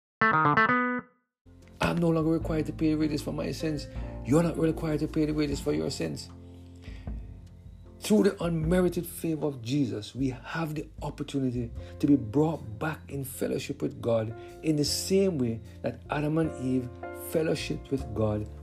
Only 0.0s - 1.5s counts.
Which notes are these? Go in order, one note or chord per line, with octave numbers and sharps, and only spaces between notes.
A3
D#3
D3
A3
B3